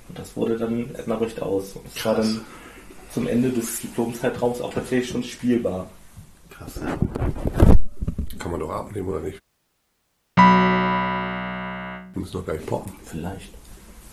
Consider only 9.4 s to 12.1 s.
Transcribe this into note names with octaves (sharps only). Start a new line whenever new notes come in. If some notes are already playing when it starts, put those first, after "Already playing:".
B1 F#3 B5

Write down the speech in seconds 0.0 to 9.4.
Und das wurde dann Edna bricht aus. Und es war dann zum Ende des Diplomzeitraums auch tatsächlich schon spielbar. Krass. Kann man doch abnehmen oder nicht?